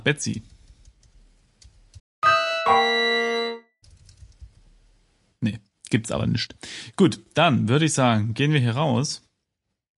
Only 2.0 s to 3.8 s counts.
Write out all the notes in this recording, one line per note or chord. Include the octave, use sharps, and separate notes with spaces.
E5 D#6 F#6 G6
A#3 G5 B5 C#6 B6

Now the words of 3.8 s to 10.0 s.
Nee, gibt's aber nicht. Gut, dann würde ich sagen, gehen wir hier raus.